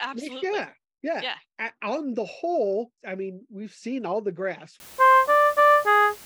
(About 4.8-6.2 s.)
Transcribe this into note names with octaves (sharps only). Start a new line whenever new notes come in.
C5
D5
D5
G#4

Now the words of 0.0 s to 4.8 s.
Absolutely. Yeah. Yeah. Yeah. On the whole, I mean, we've seen all the graphs.